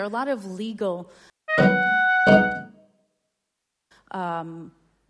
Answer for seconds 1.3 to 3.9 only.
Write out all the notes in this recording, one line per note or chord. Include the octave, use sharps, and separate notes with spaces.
D#5
D#3 F#3 B3 F#5
B1 B2 G#3 D#4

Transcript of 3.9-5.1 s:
um,